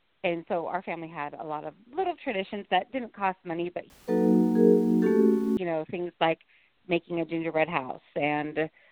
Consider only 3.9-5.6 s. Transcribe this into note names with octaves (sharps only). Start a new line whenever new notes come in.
F#3 A#3 D#4 F#4 A4 B4
G#4 A#4
A3 C#4 F#4 G4 A4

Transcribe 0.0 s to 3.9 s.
and so our family had a lot of little traditions that didn't cost money but